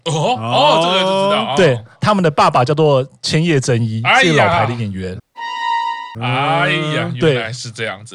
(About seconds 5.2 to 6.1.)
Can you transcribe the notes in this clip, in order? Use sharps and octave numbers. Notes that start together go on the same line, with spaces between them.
A#5 B5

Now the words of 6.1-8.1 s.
哎呀，对原来是这样子。